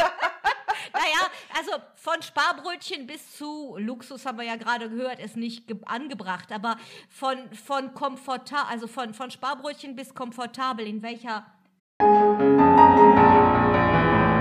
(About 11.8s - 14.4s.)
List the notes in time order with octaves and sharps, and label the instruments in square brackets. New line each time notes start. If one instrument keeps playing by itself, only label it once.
[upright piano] G#3 [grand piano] G#5
[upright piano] G#3
C#3
[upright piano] F2 [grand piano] A5
[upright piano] F2 [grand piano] A#5
[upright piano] G#3 [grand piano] A#5
[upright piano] A#1 [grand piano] A5
[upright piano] A#1
A#1
A#1
E3
A2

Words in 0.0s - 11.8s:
naja, also von Sparbrötchen bis zu Luxus haben wir ja gerade gehört, ist nicht angebracht, aber von von komfortabel, also von von Sparbrötchen bis komfortabel, in welcher